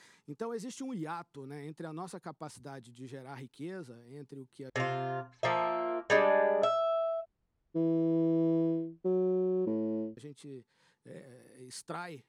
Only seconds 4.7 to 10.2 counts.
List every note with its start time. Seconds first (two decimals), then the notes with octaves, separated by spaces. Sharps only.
4.76 C3 F4
5.43 F3 A#3 E5
6.10 G3 G#3 D4
6.63 E5
7.75 E3
9.04 F#3
9.66 A2